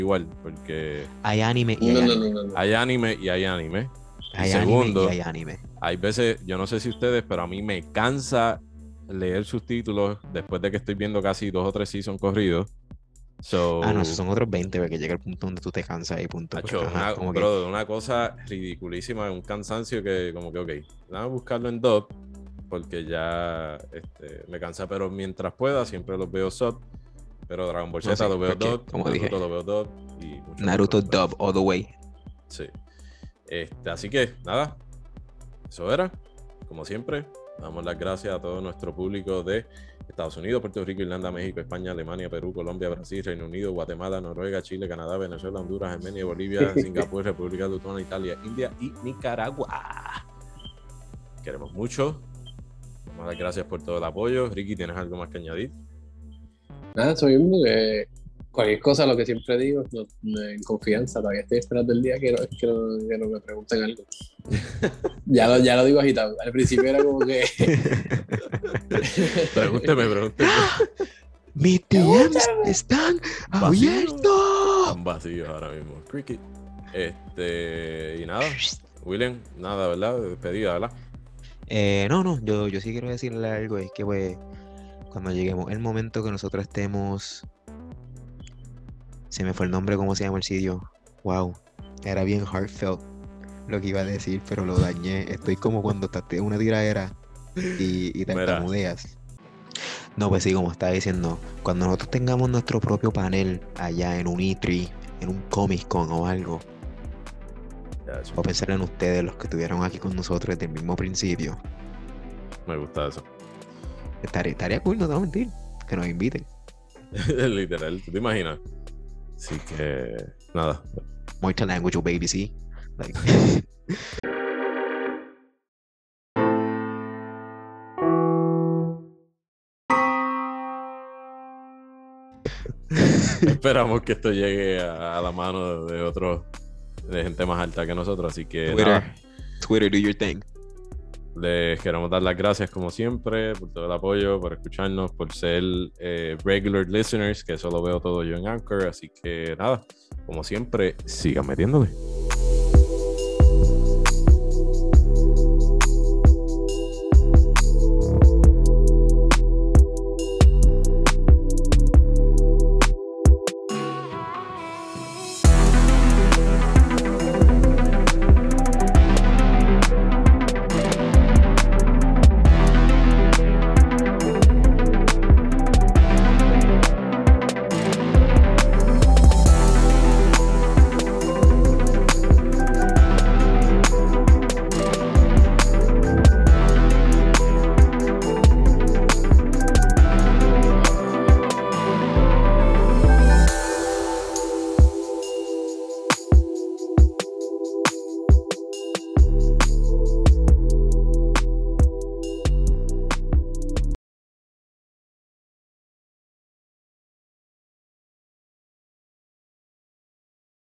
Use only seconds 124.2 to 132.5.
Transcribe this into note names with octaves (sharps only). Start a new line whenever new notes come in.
C4 D#4 G4 A#4 B4 C#5
A2 C4 A4
E3 F#4
C4 A#5 C#6 D#6 B6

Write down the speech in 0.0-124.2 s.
igual, porque Hay anime y hay No, anime. no, no, no. hay anime y hay anime. Hay segundo, anime y hay anime. Hay veces, yo no sé si ustedes, pero a mí me cansa leer subtítulos después de que estoy viendo casi dos o tres seasons corridos. So, Ah, no, esos son otros 20, porque llega el punto donde tú te cansas y punto. Hacho, porque, ajá, una, que- cosa ridiculísima, un cansancio que como que, ok, déjame buscarlo en dub, porque ya este, me cansa, pero mientras pueda siempre los veo sub, pero Dragon Ball No, Z sí, lo veo dub, como Naruto dije, lo veo dub, y Naruto dub all the way. Sí. Este, así que, nada, eso era, como siempre, damos las gracias a todo nuestro público de Estados Unidos, Puerto Rico, Irlanda, México, España, Alemania, Perú, Colombia, Brasil, Reino Unido, Guatemala, Noruega, Chile, Canadá, Venezuela, Honduras, Armenia, Bolivia, Singapur, República Dominicana, Italia, India y Nicaragua. Queremos mucho. Las gracias por todo el apoyo. Ricky, ¿tienes algo más que añadir? Nada, eso mismo, que cualquier cosa, lo que siempre digo, no- no- en confianza, todavía estoy esperando el día que no, que no, que no me pregunten algo. ya, lo, ya lo digo agitado. Al principio era como que. Pregúnteme, pregúnteme. Mis DMs están Vacío. abiertos. Están vacíos ahora mismo. Cricket. Este, y nada, William, nada, ¿verdad? Despedida, ¿verdad? Eh, no, no, yo, yo sí quiero decirle algo, es que pues cuando lleguemos el momento que nosotros estemos, se me fue el nombre, ¿cómo se llama el sitio? Wow, era bien heartfelt lo que iba a decir, pero lo dañé. Estoy como cuando estás en una tiradera y, y Mira. tartamudeas. No, pues sí, como estaba diciendo, cuando nosotros tengamos nuestro propio panel allá en un E3, en un Comic Con o algo, a pensar en ustedes, los que estuvieron aquí con nosotros desde el mismo principio. Me gusta eso. Estaría, estaría cool, no te voy a mentir, que nos inviten. Literal, ¿tú te imaginas? Así que, nada. Mucha language, baby, sí. Like,